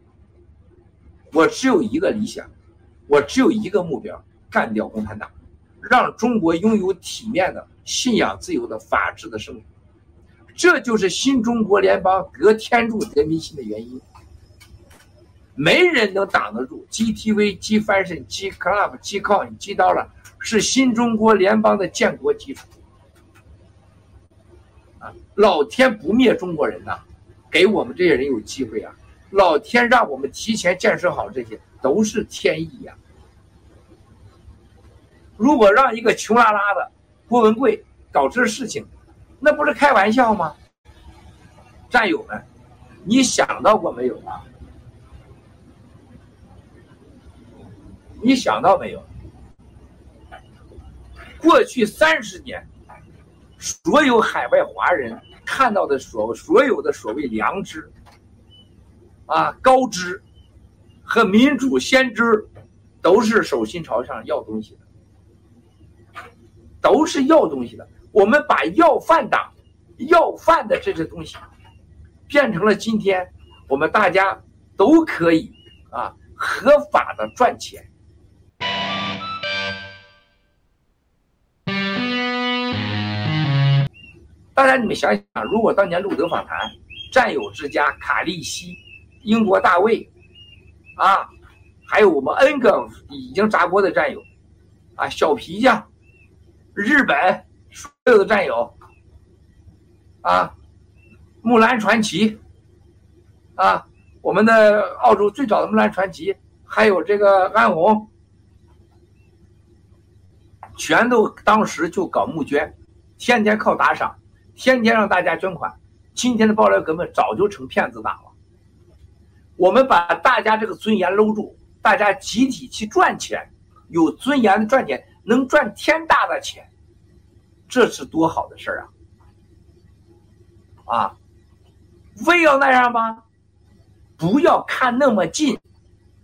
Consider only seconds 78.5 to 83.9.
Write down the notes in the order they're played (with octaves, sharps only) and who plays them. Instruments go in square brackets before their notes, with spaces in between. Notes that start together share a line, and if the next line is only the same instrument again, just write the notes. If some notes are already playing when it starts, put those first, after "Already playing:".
[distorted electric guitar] E2 G2 [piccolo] B5
[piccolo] D6
E6
[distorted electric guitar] G2 D5 [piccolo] G6
[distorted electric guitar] G3
B3
G#2
D#3
C#3